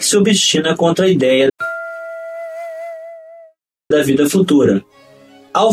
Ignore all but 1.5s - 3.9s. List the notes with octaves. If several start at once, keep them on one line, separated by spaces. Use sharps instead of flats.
E5 F6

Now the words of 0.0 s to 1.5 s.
se obstina contra a ideia